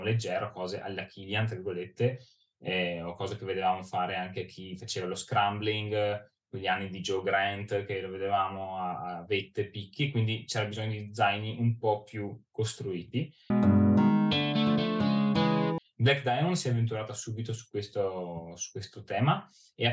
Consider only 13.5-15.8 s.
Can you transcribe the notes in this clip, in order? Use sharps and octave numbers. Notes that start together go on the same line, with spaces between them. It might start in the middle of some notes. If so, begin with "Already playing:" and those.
Already playing: B2 G#3
G2
D#3
D3 A3
A3
F3
A3
C#3 G#3
E3 G#3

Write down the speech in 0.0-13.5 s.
leggero, cose alla Kilian, tra virgolette, eh, o cose che vedevamo fare anche chi faceva lo scrambling, quegli anni di Joe Grant che lo vedevamo a, a vette, picchi, quindi c'era bisogno di zaini un po' più costruiti.